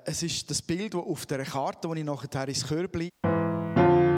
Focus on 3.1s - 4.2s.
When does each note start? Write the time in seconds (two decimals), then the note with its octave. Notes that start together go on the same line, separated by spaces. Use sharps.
3.24 G#2 E3
3.76 F2 D3 F4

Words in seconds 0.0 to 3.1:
Es ist das Bild, das auf der Karte, das ich nachher ins Körbchen